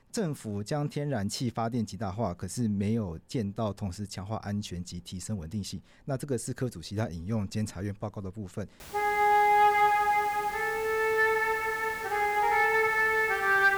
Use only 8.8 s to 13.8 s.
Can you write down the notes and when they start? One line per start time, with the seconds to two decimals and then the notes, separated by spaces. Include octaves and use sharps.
8.92 G#4
10.51 A4
12.03 G4
12.09 G#4
12.41 A#4
12.49 A4
12.89 A4
13.29 G4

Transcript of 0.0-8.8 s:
政府将天然气发电极大化，可是没有见到同时强化安全及提升稳定性。那这个是柯主席他引用监察院报告的部分。